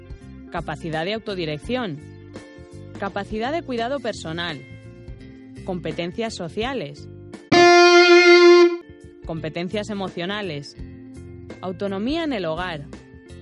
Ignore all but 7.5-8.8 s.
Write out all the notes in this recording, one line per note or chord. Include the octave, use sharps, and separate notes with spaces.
F4